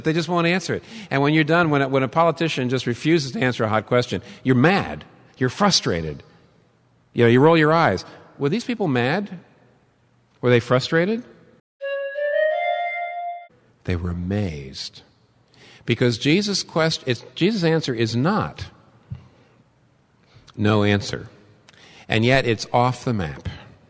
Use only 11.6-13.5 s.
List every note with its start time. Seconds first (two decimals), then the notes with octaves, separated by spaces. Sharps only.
11.81 C#5
12.15 D5
12.31 D#5
12.50 F5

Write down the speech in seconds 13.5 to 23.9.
They were amazed. Because Jesus' question, Jesus' answer is not no answer. And yet it's off the map.